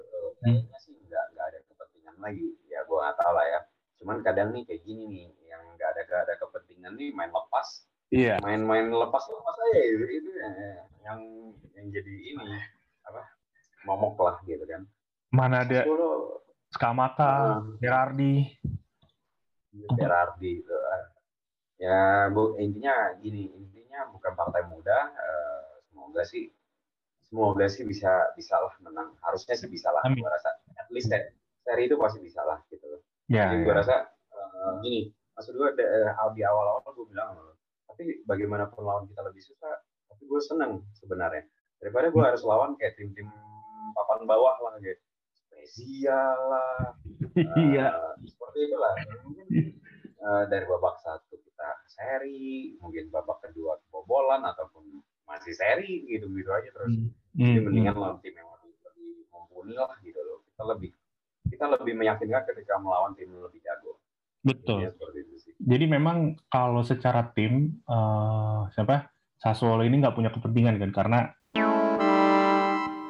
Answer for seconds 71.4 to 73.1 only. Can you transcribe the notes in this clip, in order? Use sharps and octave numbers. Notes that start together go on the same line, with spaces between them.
G#3 A3 C#4 E4
G3 D#4 B5 C6 E6